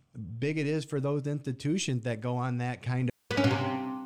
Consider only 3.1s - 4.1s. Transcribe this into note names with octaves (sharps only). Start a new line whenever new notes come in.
B3
C#4
B2
C3